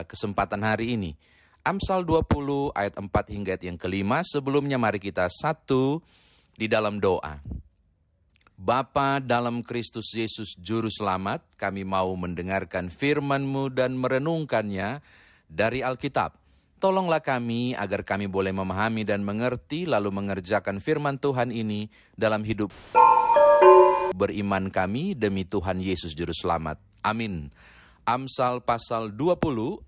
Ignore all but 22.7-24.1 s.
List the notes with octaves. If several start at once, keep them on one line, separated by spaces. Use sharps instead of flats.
B4 A5 A#5 C6
D5 D6
F#4 C#5 A5 B5 C6